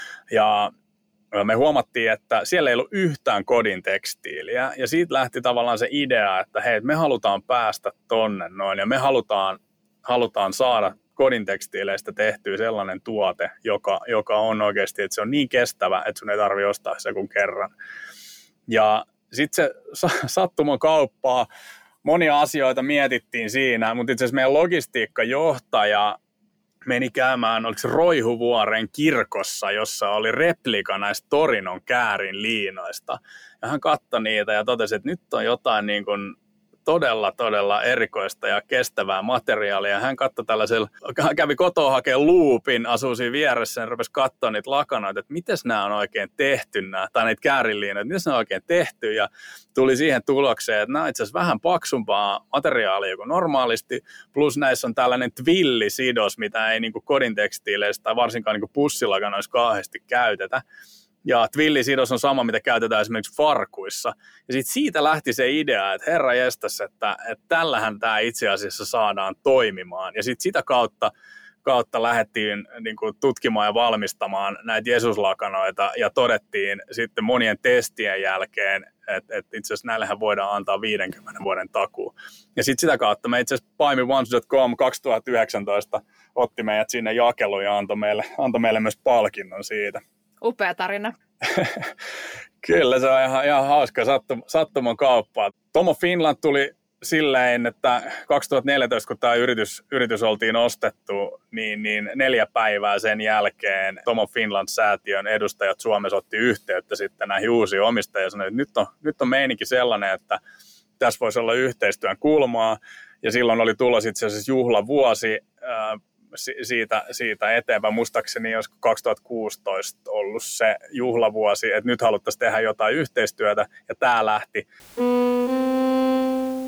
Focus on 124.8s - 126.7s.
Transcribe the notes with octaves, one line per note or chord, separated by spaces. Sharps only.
B3
C4